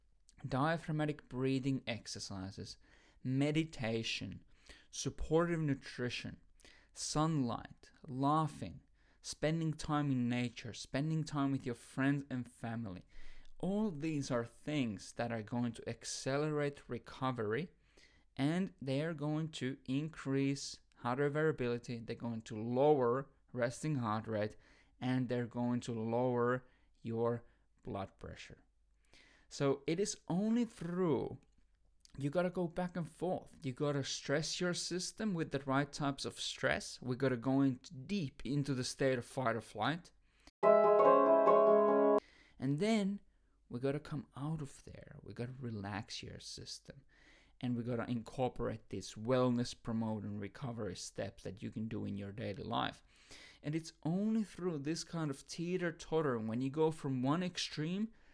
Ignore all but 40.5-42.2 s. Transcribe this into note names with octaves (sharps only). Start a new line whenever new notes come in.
G#3 E5
G#3
C#5
C#4 C5
E4
G#3 C#5
G#3
C#4